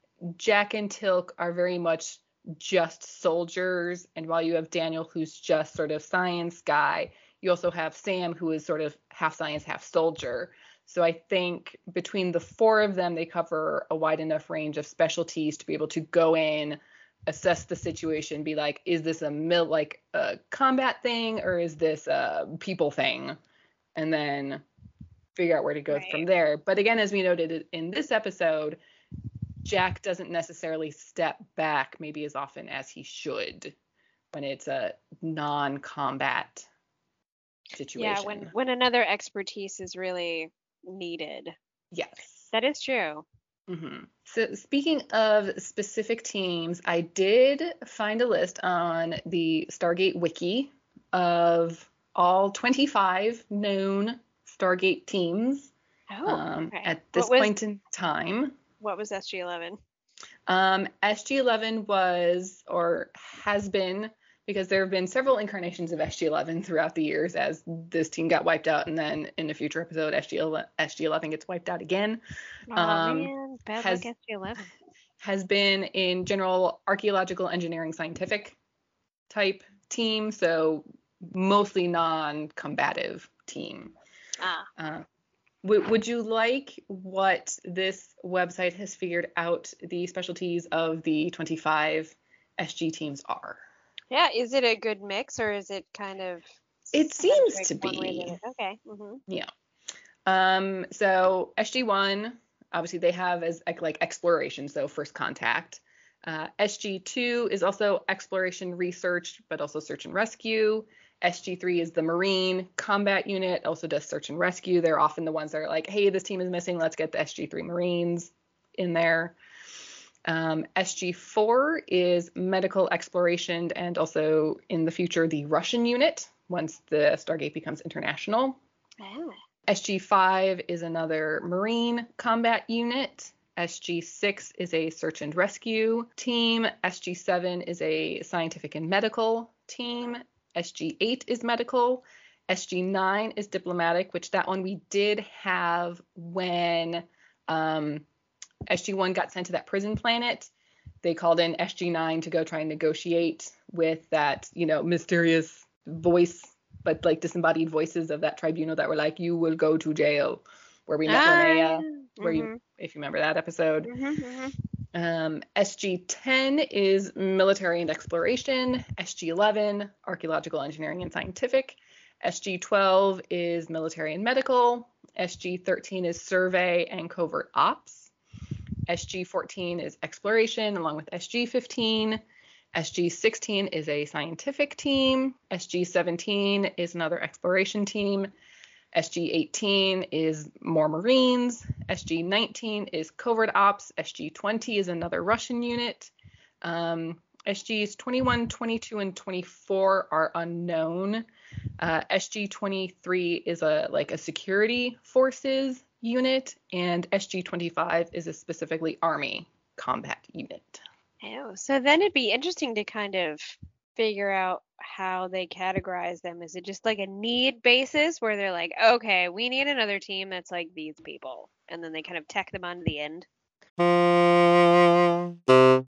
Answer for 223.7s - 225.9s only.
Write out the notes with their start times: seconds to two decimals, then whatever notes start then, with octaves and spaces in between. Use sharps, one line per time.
223.79 F3
225.49 C3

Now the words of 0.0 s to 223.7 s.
Jack and Teal'c are very much just soldiers, and while you have Daniel who's just sort of science guy, you also have Sam who is sort of half science, half soldier. So I think between the four of them, they cover a wide enough range of specialties to be able to go in, assess the situation, be like, is this a mil like a combat thing or is this a people thing, and then figure out where to go Right. from there. But again, as we noted in this episode, Jack doesn't necessarily step back maybe as often as he should when it's a non-combat situation. Yeah, when when another expertise is really needed. yes. That is true. hmm So speaking of specific teams, I did find a list on the Stargate wiki of all 25 known Stargate teams. Oh, um, okay. at this was, point in time. What was SG11? Um, SG11 was or has been because there have been several incarnations of SG11 throughout the years as this team got wiped out, and then in a future episode, SG11, SG11 gets wiped out again. Oh Um, man, bad has- luck SG11. Has been in general archaeological engineering scientific type team, so mostly non-combative team. Ah, Uh, w- would you like what this website has figured out the specialties of the 25 SG teams are? Yeah. Is it a good mix or is it kind of? It seems to one way or the be. Okay. hmm Um, so SG1, obviously they have as like exploration, so first contact. Uh, SG2 is also exploration research, but also search and rescue. SG3 is the Marine combat unit, also does search and rescue. They're often the ones that are like, hey, this team is missing, let's get the SG3 Marines in there. Um, SG4 is medical exploration and also in the future the Russian unit once the Stargate becomes international. Oh. SG5 is another Marine combat unit. SG6 is a search and rescue team. SG7 is a scientific and medical team. SG8 is medical. SG9 is diplomatic, which that one we did have when um, SG1 got sent to that prison planet. They called in SG9 to go try and negotiate with that, you know, mysterious voice, but like disembodied voices of that tribunal that were like, you will go to jail, where we met Linea, where you, if you remember that episode. hmm Um, SG10 is military and exploration. SG11, archaeological engineering and scientific. SG12 is military and medical. SG13 is survey and covert ops. SG14 is exploration, along with SG15. SG16 is a scientific team. SG17 is another exploration team. SG18 is more Marines. SG19 is covert ops. SG20 is another Russian unit. Um, SGs 21, 22, and 24 are unknown. Uh, SG23 is a like a security forces unit, and SG25 is a specifically army combat unit. Oh, so then it'd be interesting to kind of figure out how they categorize them. Is it just like a need basis where they're like, okay, we need another team that's like these people, and then they kind of tack them on to the end?